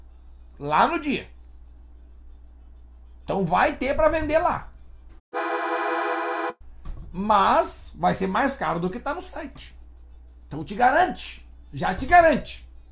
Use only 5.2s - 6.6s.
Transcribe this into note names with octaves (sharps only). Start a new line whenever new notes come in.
E4 F4 G#4 B4 G5